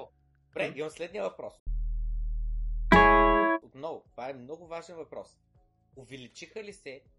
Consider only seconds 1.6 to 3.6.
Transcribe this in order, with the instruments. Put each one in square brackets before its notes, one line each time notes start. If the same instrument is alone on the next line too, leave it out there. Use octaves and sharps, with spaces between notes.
[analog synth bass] D#1
[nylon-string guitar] G#3 G#4 [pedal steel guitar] E4 C#5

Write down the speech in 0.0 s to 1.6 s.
Добре. Добре, имам следния въпрос.